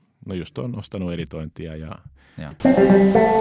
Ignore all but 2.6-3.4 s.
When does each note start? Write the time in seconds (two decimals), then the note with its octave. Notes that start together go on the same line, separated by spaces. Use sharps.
2.65 C4
2.77 G3
2.90 G3
3.15 A3